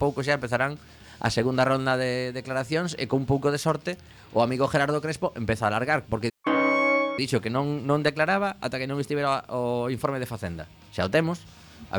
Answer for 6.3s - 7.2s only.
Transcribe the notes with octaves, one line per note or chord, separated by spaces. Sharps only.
C#4 D#4 B4 C6 C#6